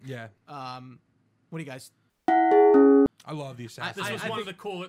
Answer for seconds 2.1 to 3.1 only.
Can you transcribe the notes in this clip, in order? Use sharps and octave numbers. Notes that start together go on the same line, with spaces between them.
E4 F#5
G#4
C#4